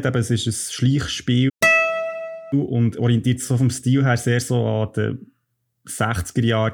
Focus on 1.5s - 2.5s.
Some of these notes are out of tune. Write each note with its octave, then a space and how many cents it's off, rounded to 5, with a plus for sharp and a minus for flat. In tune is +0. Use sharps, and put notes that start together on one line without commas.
E5 -15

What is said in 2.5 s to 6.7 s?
und orientiert sich so vom Stil her sehr so an den 60er Jahre